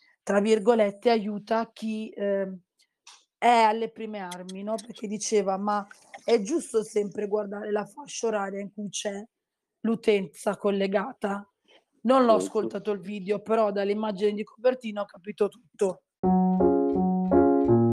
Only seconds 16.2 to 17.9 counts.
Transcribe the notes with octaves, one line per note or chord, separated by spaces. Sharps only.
F#3
C#4 F4 G#4
F#3
C#4 F4 G#4
A#2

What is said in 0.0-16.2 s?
tra virgolette, aiuta chi eh, è alle prime armi, no? Perché diceva, ma è giusto sempre guardare la fascia oraria in cui c'è l'utenza collegata? Non l'ho ascoltato il video, però dalle immagini di copertina ho capito tutto.